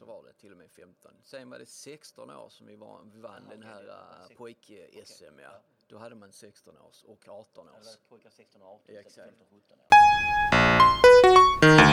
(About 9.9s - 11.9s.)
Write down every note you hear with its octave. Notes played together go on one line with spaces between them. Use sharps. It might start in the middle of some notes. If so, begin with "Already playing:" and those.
G#5
A#1
C6
B4
F#4
C#6
D#3
D2